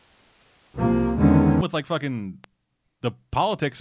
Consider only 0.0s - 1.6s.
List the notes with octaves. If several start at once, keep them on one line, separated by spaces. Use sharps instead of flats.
C2 C3 F3 A#3
E2 D3 D#3 G#3 C#4